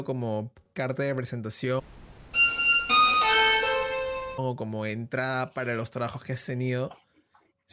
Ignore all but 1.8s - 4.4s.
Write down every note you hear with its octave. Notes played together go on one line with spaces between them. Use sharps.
F6
D#6
A4 G6
C5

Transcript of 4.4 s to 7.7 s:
o como entrada para los trabajos que has tenido. O